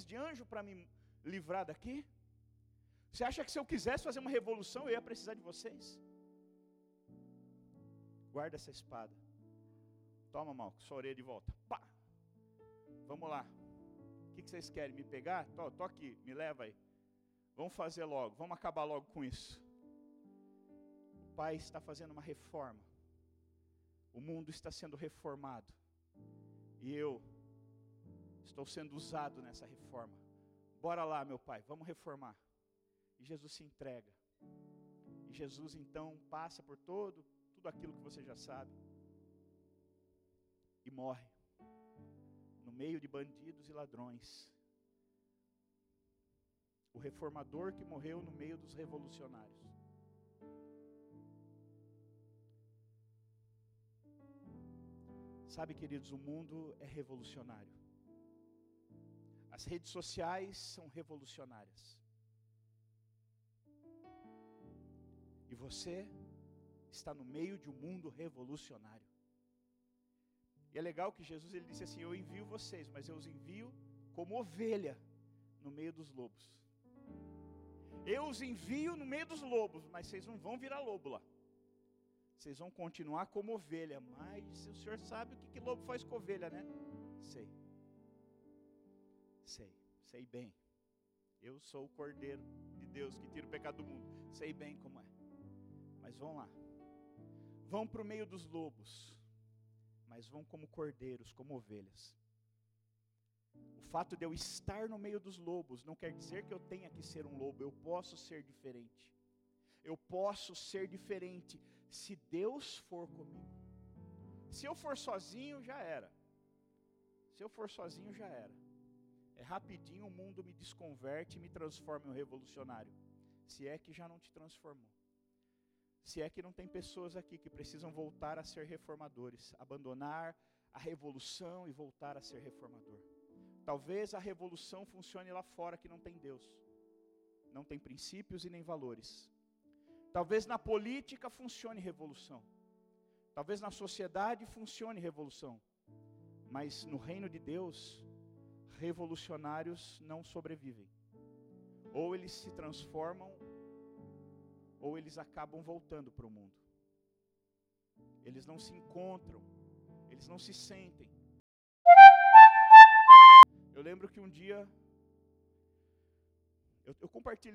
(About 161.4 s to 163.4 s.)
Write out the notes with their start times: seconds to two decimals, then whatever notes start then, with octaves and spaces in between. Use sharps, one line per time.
161.87 F5
161.96 G5
162.34 A5
162.71 A5
163.08 C6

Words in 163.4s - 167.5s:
Eu lembro que um dia eu, eu, compartilho